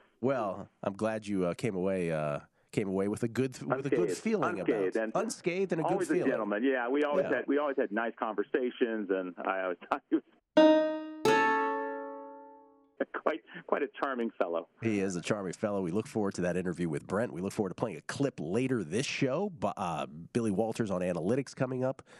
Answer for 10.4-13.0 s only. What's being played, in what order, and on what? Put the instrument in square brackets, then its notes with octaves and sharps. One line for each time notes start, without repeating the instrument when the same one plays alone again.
[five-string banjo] D#4
[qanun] C#4 A4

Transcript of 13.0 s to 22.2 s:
quite quite a charming fellow. He is a charming fellow. We look forward to that interview with Brent. We look forward to playing a clip later this show. Uh, Billy Walters on analytics coming up